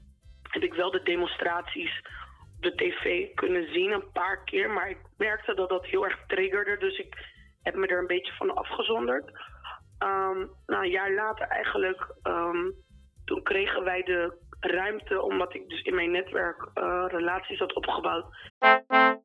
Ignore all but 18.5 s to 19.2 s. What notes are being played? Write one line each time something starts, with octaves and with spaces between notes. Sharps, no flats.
A3 C4
A3 C4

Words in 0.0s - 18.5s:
heb ik wel de demonstraties op de tv kunnen zien een paar keer. Maar ik merkte dat dat heel erg triggerde. Dus ik heb me er een beetje van afgezonderd. Ehm, nou, een jaar later eigenlijk, ehm, toen kregen wij de ruimte, omdat ik dus in mijn netwerk eh, relaties had opgebouwd,